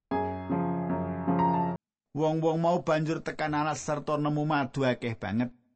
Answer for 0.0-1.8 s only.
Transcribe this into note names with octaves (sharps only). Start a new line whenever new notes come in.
F#2 G#4 G#5
C#3 F3
F#2
C#3 F3
A#5
A5